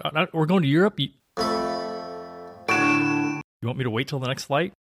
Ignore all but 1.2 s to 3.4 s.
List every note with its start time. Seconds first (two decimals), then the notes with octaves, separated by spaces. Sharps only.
1.37 F2 A3 B5
2.69 A2 D3 F#4 A4 D7 E7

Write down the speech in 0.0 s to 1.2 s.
Uh, we're going to Europe.